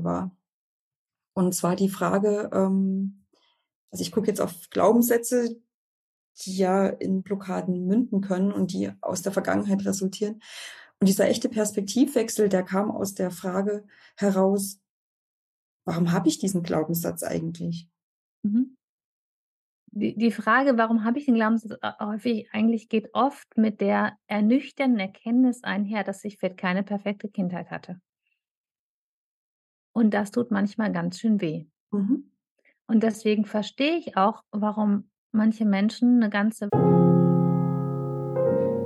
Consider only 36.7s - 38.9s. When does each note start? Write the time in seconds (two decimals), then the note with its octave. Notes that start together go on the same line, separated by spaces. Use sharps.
36.72 C#3 F3 C4 G#4
38.36 C5
38.45 G#2 F#3 A#3 C#4 A#4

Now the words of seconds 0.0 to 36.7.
war. Und zwar die Frage, ähm, also ich gucke jetzt auf Glaubenssätze, die ja in Blockaden münden können und die aus der Vergangenheit resultieren. Und dieser echte Perspektivwechsel, der kam aus der Frage heraus, warum habe ich diesen Glaubenssatz eigentlich? Mhm die, die Frage, warum habe ich den Glaubenssatz häufig, eigentlich geht oft mit der ernüchternden Erkenntnis einher, dass ich vielleicht keine perfekte Kindheit hatte. Und das tut manchmal ganz schön weh. Mhm. Und deswegen verstehe ich auch, warum manche Menschen eine ganze